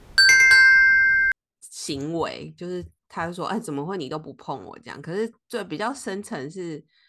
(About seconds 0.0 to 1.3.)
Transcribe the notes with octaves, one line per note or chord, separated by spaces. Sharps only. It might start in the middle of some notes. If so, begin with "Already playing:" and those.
G6
C7
C7
G6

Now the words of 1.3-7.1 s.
行为，就是他说哎怎么会你都不碰我这样？可是最比较深层是，